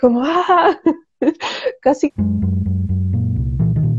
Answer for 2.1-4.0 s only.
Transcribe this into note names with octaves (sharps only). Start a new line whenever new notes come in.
F#2 G#3
F#2
F#2
F#2
A#2
C2
A#2 E3
D#3
A#2